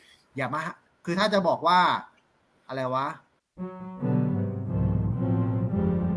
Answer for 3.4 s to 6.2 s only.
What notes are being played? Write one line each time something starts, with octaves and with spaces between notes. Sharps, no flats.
F#3
B2 D3 F#3 G3 B3
G#2 C3
C2 G#2 B2 D#3 F3
A1 B2 F3 F#3 C4
G1 F2 F3 G3 G#3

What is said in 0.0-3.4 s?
อย่ามาคือถ้าจะบอกว่าอะไรวะ